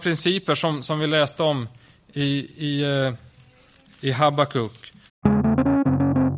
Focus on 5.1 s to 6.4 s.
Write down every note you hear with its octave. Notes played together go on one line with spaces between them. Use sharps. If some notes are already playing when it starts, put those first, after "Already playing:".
E2 C#3 G#3
A3
C4
C#4
F#2 C#3 C4
C#4
C4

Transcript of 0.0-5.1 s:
principer som, som vi läste om i, i, eh, i Habakuk.